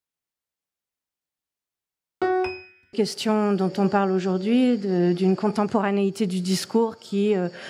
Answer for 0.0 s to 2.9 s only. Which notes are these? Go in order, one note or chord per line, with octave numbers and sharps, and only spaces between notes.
F#4
D#7